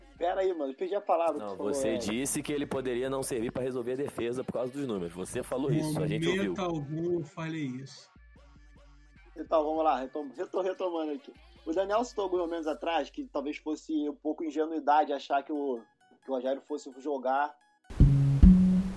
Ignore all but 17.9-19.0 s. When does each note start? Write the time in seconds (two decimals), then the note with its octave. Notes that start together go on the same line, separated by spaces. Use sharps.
18.00 C#3
18.43 F#3